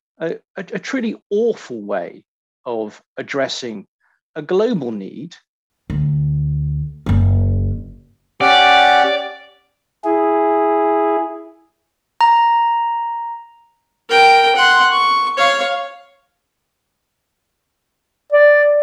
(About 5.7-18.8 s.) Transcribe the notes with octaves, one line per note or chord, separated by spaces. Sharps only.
D2
F#1 C#4
C#4 G4 D5 F#5
E4 G#4
A#5
A#4 G5
F#5 C6
C#6
C#5 F5
D5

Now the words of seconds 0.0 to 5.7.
a, a, a truly awful way of addressing a global need.